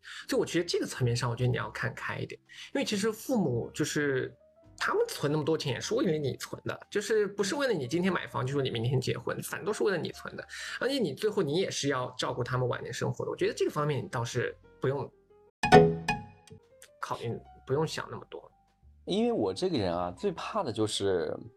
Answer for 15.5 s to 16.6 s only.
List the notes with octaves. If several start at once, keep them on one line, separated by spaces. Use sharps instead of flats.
G#5
E2 C#3 E3 G#3 F#5
G#5